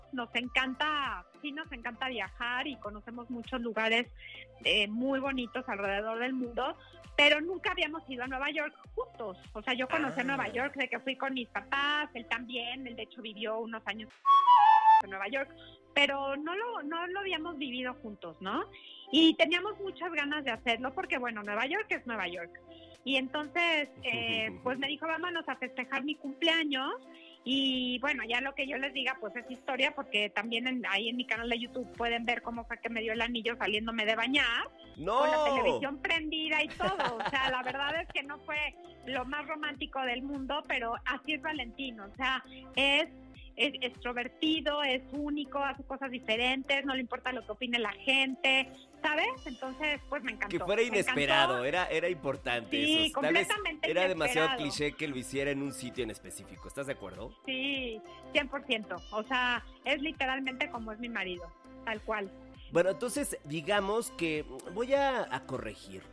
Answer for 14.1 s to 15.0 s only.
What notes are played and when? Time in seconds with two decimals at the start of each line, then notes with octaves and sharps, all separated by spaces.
14.26 C#6
14.46 B5
14.57 G#5
14.65 A5
14.84 A5